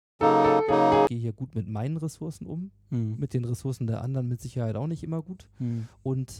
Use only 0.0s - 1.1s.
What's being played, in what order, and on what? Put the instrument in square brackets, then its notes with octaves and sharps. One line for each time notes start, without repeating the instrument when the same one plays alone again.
[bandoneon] C#3 F#3 A#3 D#4 [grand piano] A4
[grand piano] A4
[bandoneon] C#3 F#3 A#3 D#4 [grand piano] G#4
[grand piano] G#4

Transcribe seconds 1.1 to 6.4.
gehe hier gut mit meinen Ressourcen um, Hm. mit den Ressourcen der anderen mit Sicherheit auch nicht immer gut. Hm. Und